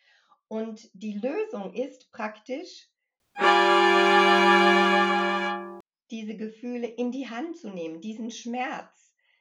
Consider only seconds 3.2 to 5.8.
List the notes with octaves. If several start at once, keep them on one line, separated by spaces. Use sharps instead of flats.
G3 F4 D5 G#5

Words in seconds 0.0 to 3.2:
Und die Lösung ist praktisch,